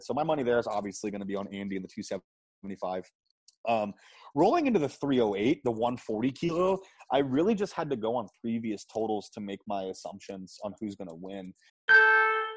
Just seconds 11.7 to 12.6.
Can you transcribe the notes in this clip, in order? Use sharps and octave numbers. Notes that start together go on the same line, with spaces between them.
A4 G6